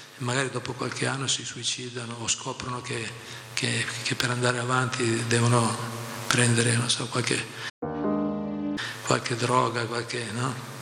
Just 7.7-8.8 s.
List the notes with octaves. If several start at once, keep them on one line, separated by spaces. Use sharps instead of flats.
D#2 D4
G#3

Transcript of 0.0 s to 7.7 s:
magari dopo qualche anno si suicidano o scoprono che, che, che per andare avanti devono prendere so, qualche,